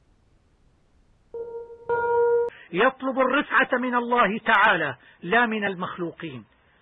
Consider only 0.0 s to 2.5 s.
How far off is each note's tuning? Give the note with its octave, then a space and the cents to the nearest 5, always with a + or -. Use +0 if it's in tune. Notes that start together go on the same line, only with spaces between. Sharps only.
A#4 +0
A#4 +25